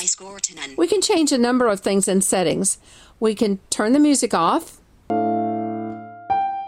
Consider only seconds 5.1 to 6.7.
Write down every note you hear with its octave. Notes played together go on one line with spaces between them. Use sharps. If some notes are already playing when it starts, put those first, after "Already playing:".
Already playing: A2 A3 D4 F5
G5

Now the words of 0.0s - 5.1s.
score to none. We can change a number of things in settings. We can turn the music off.